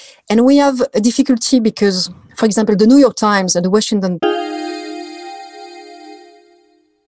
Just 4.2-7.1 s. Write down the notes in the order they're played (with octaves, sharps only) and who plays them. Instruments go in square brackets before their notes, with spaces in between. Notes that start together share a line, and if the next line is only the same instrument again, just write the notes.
[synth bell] D#4 F4 G#4 F5 G5